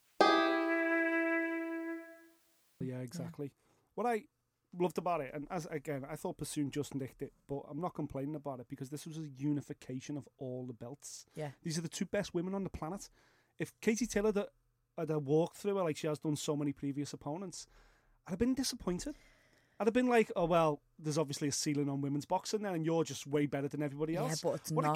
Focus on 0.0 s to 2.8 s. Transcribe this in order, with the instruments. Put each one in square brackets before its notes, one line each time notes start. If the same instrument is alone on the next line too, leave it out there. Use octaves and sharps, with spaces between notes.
[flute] E4 [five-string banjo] G4 G#4